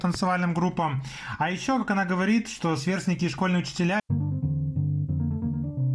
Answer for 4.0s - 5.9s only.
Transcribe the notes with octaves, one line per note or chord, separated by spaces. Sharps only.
G2 D3 A#3
D4
C4
E2 D3 C4
G2 D3
F2 D3 C4
A#3
A3
E2 D3 A#3
A#3
D4
C3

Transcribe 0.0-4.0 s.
танцевальным группам. А еще, как она говорит, что сверстники и школьные учителя